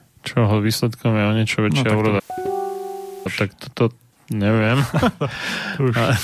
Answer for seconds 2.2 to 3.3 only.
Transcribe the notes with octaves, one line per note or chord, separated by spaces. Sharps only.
F#5
F#4
G4